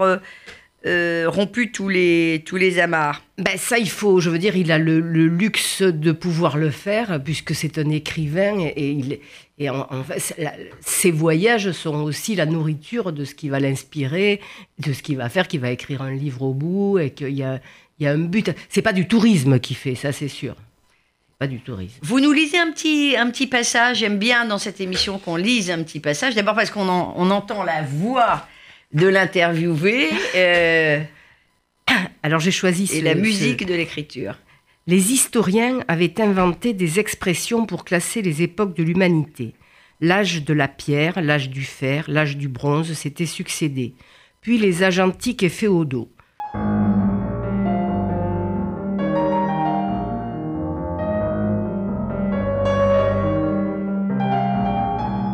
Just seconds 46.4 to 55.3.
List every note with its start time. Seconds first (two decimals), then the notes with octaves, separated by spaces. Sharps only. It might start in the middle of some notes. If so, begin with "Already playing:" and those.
Already playing: G#5
46.54 G#1
46.76 G2
46.98 A#1
47.21 A#1
47.43 G3
47.65 F3 F5
47.87 G1
48.09 F3
48.32 G3
48.54 D#2
48.76 G3
48.99 D#3 C#5
49.15 A#5
49.21 G3
49.32 A#5
49.43 D#3
49.48 G5
49.65 G3 F5
49.88 A#1
50.10 A#2
50.32 D#3
50.54 F2
50.76 F2
50.99 G#1 D#5
51.20 G#1
51.43 F3
51.65 G3
51.87 F1
52.10 G3
52.32 G1 C#5
52.54 G1
52.65 C#5
52.77 G1
52.92 D#5
52.98 G3 C#5
53.20 D#3
53.43 G3
53.65 G3
53.88 G3
54.10 C3
54.20 G5
54.32 G3 F5
54.54 A#1
54.65 G5
54.76 A#1
54.99 C2 G#5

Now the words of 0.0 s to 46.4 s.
euh, euh, rompu tous les, tous les amarres ben ça, il faut, je veux dire, il a le, luxe de pouvoir le faire, puisque c'est un écrivain, et, il, et en, fait, ses voyages sont aussi la nourriture de ce qui va l'inspirer, de ce qu'il va faire, qu'il va écrire un livre au bout, et qu'il y a, il y a un but. C'est pas du tourisme qu'il fait, ça c'est sûr. Pas du tourisme. Vous nous lisez un petit, un petit passage. J'aime bien dans cette émission qu'on lise un petit passage. D'abord parce qu'on on entend la voix de l'interviewé. Euh, Alors j'ai choisi et la musique de l'écriture. Les historiens avaient inventé des expressions pour classer les époques de l'humanité. L'âge de la pierre, l'âge du fer, l'âge du bronze s'étaient succédés, puis les âges antiques et féodaux.